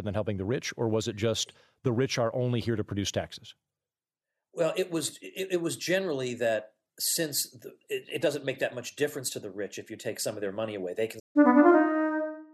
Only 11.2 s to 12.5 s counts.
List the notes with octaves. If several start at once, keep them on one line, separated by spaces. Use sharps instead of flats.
D4
B3
D4
F4
D#4